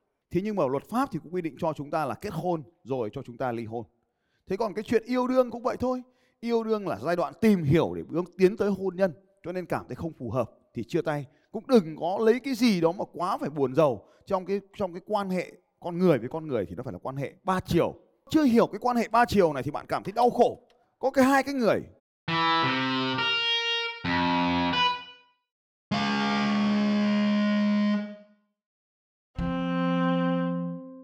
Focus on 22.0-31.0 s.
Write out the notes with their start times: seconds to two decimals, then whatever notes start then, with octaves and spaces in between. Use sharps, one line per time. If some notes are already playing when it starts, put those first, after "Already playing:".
22.28 E3
22.63 C3
23.18 A#4
24.05 F2
24.73 B4
25.92 G#3 F5
29.39 F3 C4